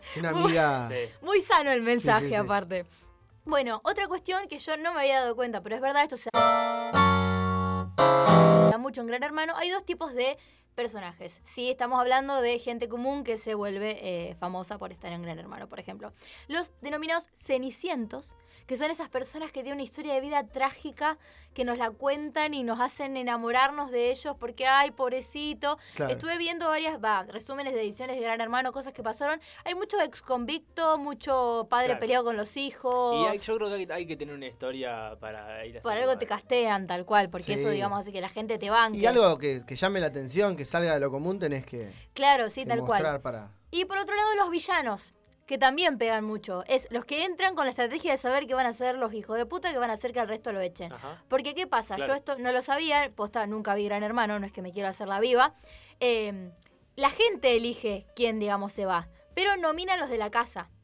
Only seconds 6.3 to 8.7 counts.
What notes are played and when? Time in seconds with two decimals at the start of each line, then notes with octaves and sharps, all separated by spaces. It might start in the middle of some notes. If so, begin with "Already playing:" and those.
6.34 A#3 A4 D5 E5
6.93 F#2 C#4 A5 C#6
7.98 C#3 D4 E4 C5
8.25 G2 C3 E3 G#3 F#4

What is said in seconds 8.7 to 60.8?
da mucho en Gran Hermano, hay dos tipos de personajes. Sí, estamos hablando de gente común que se vuelve eh, famosa por estar en Gran Hermano, por ejemplo. Los denominados cenicientos, que son esas personas que tienen una historia de vida trágica, que nos la cuentan y nos hacen enamorarnos de ellos porque, ay, pobrecito. Claro. Estuve viendo varias, va, resúmenes de ediciones de Gran Hermano, cosas que pasaron. Hay mucho ex convicto, mucho padre Claro. peleado con los hijos. Y hay- yo creo que hay, hay que tener una historia para ir a Por algo te castean tal cual, porque Sí. eso, digamos, hace que la gente te banque. Y algo que, que llame la atención, que salga de lo común, tenés que, Claro, sí, que tal cual. para. Y por otro lado, los villanos, que también pegan mucho. Es los que entran con la estrategia de saber que van a ser los hijos de puta que van a hacer que al resto lo echen. Ajá. Porque, ¿qué pasa? Claro. Yo esto no lo sabía, posta, nunca vi Gran Hermano, no es que me quiero hacer la viva. Eh, la gente elige quién, digamos, se va, pero nominan los de la casa.